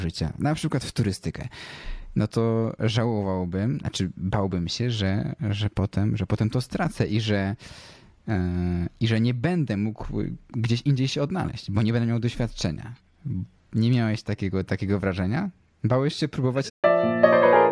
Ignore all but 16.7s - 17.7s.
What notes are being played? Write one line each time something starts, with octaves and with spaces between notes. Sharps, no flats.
F3 D5 E5
A#2
F3 C#5 D#5
C5 D5
F3 B4 C#5
G#4 A#4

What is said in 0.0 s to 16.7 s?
życia, na przykład w turystykę, no to żałowałbym, znaczy bałbym się, że, że, potem, że potem to stracę i że, yy, i że nie będę mógł gdzieś indziej się odnaleźć, bo nie będę miał doświadczenia. Nie miałeś takiego, takiego wrażenia? Bałeś się próbować